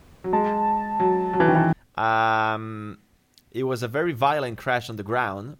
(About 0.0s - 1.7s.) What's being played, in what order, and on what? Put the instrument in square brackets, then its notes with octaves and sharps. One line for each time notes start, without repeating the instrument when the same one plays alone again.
[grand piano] F#3
[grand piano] G#3 [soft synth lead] A5
[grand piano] F#3
F#3
E3
D#3
E3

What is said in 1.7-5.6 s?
Um, it was a very violent crash on the ground.